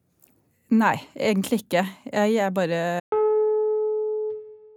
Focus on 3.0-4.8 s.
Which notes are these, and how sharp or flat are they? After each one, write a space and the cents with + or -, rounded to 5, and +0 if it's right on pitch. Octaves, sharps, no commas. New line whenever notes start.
A4 -45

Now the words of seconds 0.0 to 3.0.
Nei, egentlig ikke. Jeg, bare,